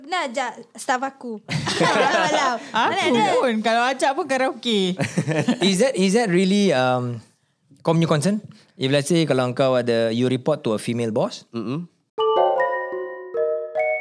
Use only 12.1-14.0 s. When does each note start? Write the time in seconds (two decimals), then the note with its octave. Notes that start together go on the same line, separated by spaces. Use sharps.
12.18 A4 A5 D6 F#7
12.36 F#4 C5 C#5 D#5 F5 G5
12.56 C5 B5 A#6
12.92 F#4
13.34 A#4 D#5
13.75 D#5 F#5 C#7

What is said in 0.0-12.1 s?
pernah ajak staff aku. Malam-malam. Mana Aku ada. pun Kalau ajak pun karaoke Is that is that really um, Kau punya concern If let's say Kalau kau ada You report to a female boss Mm-mm.